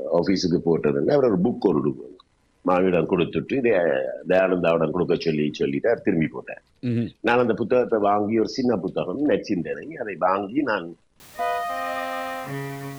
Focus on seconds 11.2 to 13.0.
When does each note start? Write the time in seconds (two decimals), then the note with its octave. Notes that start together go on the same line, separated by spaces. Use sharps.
11.39 B4 D#5 F5
11.70 C4
12.46 C#3